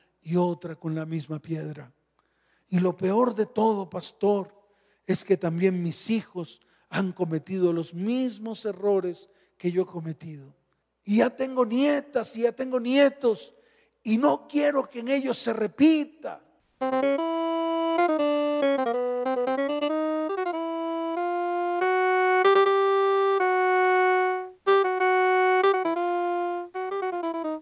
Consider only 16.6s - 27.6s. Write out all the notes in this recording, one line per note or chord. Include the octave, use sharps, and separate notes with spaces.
C4
C4
C#4
E4
F4
D#4
D4
C#4
C4
A#3
B3
C4
B3
C4
C#4
D4
D4
D#4
G4
F#4
F4
E4
F4
F#4
G4
G4
G4
F#4
G4
F#4
F#4
G4
F#4
E4
F4
F#4
G4
F#4
F4
E4
E4
D#4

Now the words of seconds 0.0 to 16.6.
y otra con la misma piedra. Y lo peor de todo, pastor, es que también mis hijos han cometido los mismos errores que yo he cometido. Y ya tengo nietas y ya tengo nietos y no quiero que en ellos se repita.